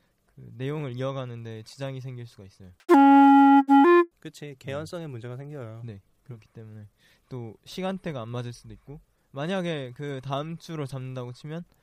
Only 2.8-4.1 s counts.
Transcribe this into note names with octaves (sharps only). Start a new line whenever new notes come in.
F4
C#4
C#4
F4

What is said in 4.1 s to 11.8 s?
그치 개연성에 문제가 생겨요. 네. 그렇기 때문에 또 시간대가 안 맞을 수도 있고 만약에 그 다음 주로 잡는다고 치면